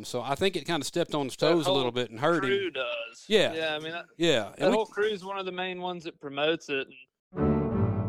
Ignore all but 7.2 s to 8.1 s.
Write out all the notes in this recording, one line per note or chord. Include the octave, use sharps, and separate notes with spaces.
D#2 D3 F#3 A3
A1 G2 A#2 G3 A3